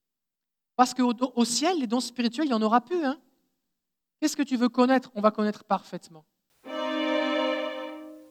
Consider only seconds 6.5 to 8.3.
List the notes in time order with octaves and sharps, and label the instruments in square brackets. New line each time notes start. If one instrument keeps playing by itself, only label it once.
[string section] C4 D#4 D5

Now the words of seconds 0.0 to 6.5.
Parce qu'au ciel, les dons spirituels, il n'y en aura plus. Hein. Qu'est-ce que tu veux connaître? On va connaître parfaitement.